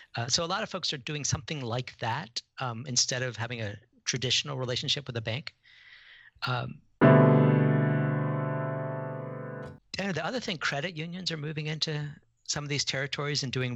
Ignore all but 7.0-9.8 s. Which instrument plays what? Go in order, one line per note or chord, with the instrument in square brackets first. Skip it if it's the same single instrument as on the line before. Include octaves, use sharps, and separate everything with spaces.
[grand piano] B2 D3 G3 A3 B3 C4